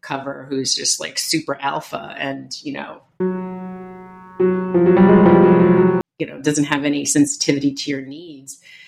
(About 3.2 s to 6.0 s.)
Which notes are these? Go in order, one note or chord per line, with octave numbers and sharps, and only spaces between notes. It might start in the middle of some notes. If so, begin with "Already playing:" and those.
Already playing: F#3
F#3
F3
F#3
G3
F#3 G#3
F3 G3
F#3
F#3
F#3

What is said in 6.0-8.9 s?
you know, doesn't have any sensitivity to your needs.